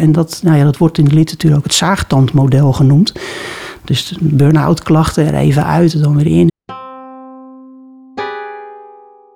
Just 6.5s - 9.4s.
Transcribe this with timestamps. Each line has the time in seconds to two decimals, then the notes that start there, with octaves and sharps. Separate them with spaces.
6.69 C4
8.17 G4 G#4 B4 D5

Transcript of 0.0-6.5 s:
En dat, nou ja, dat wordt in de literatuur ook het zaagtandmodel genoemd. Dus burn-out klachten er even uit, dan weer in.